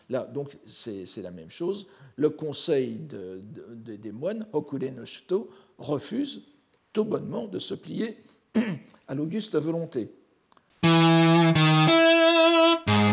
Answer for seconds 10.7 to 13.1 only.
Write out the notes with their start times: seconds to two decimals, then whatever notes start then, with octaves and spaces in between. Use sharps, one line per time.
10.84 E3
11.55 D#3
11.88 E4
12.87 G#2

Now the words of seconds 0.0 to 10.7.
Là, donc, c'est la même chose. Le conseil de, des moines, Hokure no refuse tout bonnement de se plier à l'auguste volonté.